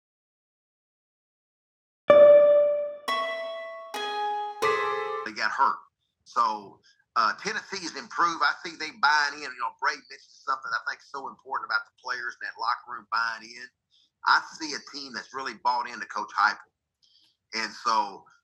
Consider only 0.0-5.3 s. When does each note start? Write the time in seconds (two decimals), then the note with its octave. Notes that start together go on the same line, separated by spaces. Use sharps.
2.10 D5
3.08 E5 C#6
3.94 G#4 G#5
4.62 G#4 A4 C5 D6 B6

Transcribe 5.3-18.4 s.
he got hurt, so uh, Tennessee's improved. I see they buying in. You know, Bray mentioned something I think so important about the players in that locker room buying in. I see a team that's really bought into Coach Heupel, and so